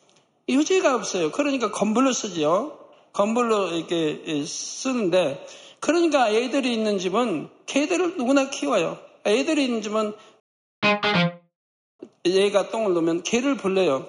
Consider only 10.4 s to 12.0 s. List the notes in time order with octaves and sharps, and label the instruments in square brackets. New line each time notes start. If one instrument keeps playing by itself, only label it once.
[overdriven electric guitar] G#3
G#3
F3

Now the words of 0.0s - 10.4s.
휴지가 없어요. 그러니까 건불로 쓰지요. 건불로 이렇게 쓰는데 그러니까 애들이 있는 집은 개들을 누구나 키워요. 애들이 집은